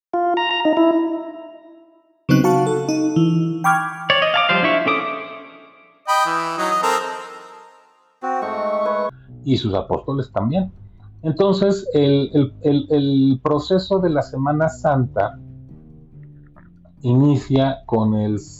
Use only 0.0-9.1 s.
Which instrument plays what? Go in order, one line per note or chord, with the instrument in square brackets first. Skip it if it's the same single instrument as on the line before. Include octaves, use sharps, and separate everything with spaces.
[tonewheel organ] F4
A#5
A#5
D#4
E4
[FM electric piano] C#3 F#3 B3 C4 D#4 F#6
F#4 F5 A5 C#6
A4
D#4
E3
G5 B5 C#6 D6 F6 G#6
[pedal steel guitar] C#5 D5
D#5
F5 A5 D6
F3 G3 C5 F5
D4 E4 E5 C#6
C#4 A4 D6 D#6
[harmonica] D#5 G5 B5
E3
F#3 D#4
D#5
C4 A4 A#4
[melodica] C4 F#4
[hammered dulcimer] G#2 [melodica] A3 C#6
[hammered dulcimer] B4 C#5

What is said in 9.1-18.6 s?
y sus apóstoles también. Entonces, el, el proceso de la Semana Santa inicia con el